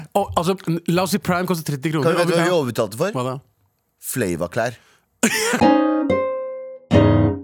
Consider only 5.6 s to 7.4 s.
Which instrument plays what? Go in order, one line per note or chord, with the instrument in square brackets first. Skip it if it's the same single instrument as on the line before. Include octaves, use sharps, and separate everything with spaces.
[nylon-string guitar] C#4 D#4 C5 D#5 G#5
C5
E2 G#2 C#3 D#4 D#5